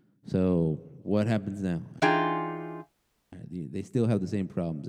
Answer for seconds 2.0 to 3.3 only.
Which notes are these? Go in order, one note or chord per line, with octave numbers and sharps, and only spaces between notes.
E3 D4 D#4 F4 G#4 G5